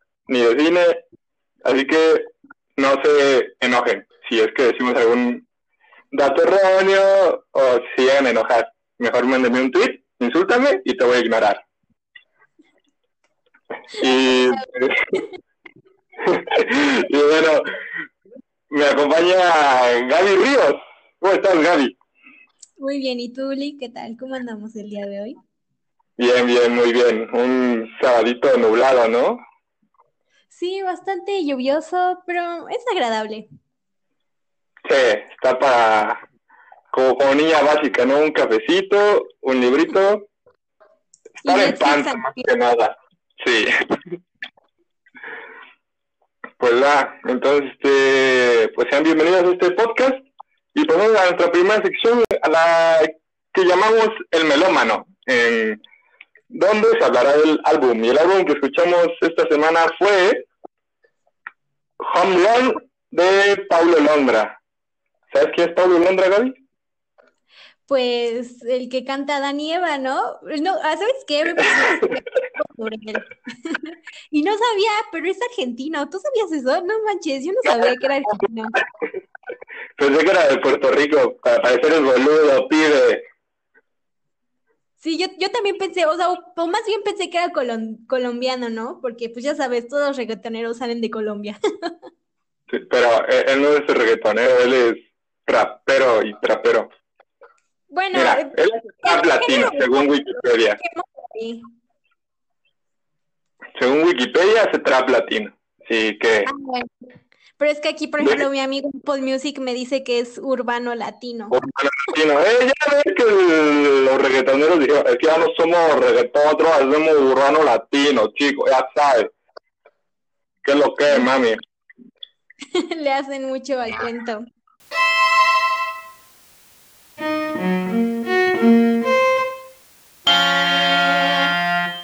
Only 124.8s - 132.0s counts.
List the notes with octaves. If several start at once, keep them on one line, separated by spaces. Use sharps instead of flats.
E5 C6
D#4
F#3
A#3
F#4
A#3
C5
F3 C#4 F5 G7